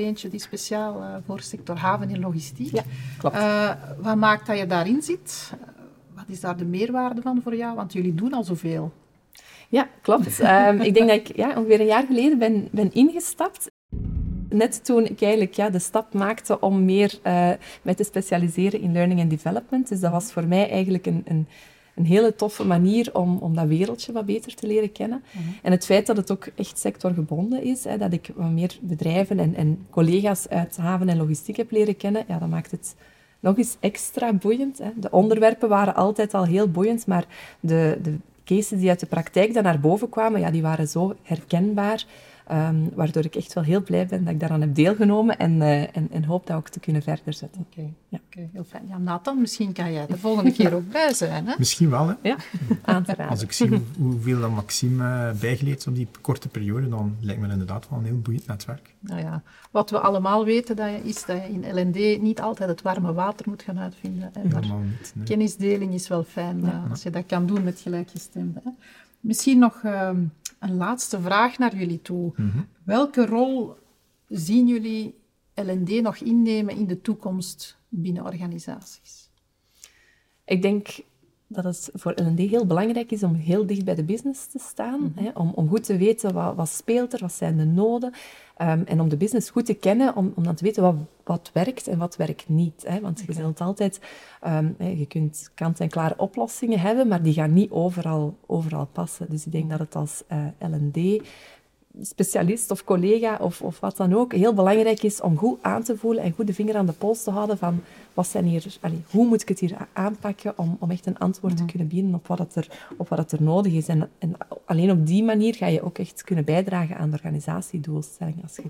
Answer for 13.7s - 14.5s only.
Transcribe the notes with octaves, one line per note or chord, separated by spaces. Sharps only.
F#2
F#2
F2
F#2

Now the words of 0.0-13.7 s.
er eentje die speciaal uh, voor sector haven en logistiek. Ja, klopt. Uh, wat maakt dat je daarin zit? wat is daar de meerwaarde van voor jou? Want jullie doen al zoveel. Ja, klopt. um, ik denk dat ik ja, ongeveer een jaar geleden ben, ben ingestapt.